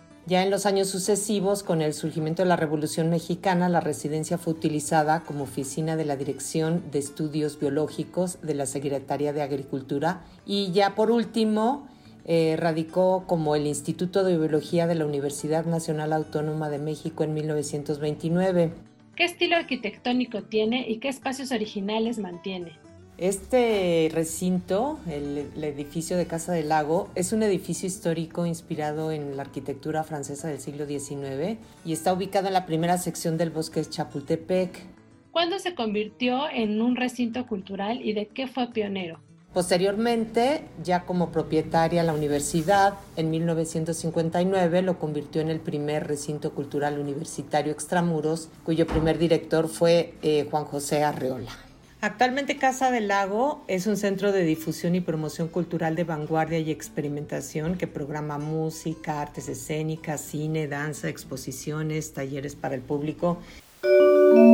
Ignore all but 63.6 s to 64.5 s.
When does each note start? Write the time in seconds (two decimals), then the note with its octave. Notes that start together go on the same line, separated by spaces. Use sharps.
63.83 F#4 D5
64.00 D4
64.15 F#4
64.31 A#3
64.36 E5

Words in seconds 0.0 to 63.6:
Ya en los años sucesivos, con el surgimiento de la Revolución Mexicana, la residencia fue utilizada como oficina de la Dirección de Estudios Biológicos de la Secretaría de Agricultura y ya por último eh, radicó como el Instituto de Biología de la Universidad Nacional Autónoma de México en 1929. ¿Qué estilo arquitectónico tiene y qué espacios originales mantiene? Este recinto, el, el, edificio de Casa del Lago, es un edificio histórico inspirado en la arquitectura francesa del siglo XIX y está ubicado en la primera sección del bosque de Chapultepec. ¿Cuándo se convirtió en un recinto cultural y de qué fue pionero? Posteriormente, ya como propietaria la universidad, en 1959 lo convirtió en el primer recinto cultural universitario extramuros, cuyo primer director fue eh, Juan José Arreola. Actualmente Casa del Lago es un centro de difusión y promoción cultural de vanguardia y experimentación que programa música, artes escénicas, cine, danza, exposiciones, talleres para el público